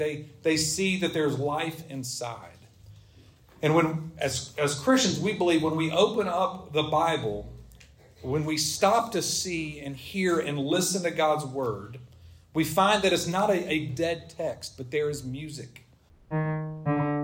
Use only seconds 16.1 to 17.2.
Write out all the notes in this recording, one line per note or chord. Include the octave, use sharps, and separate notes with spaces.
D#3
D3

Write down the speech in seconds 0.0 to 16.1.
They, they see that there's life inside. And when, as, as Christians, we believe when we open up the Bible, when we stop to see and hear and listen to God's word, we find that it's not a, a dead text, but there is music,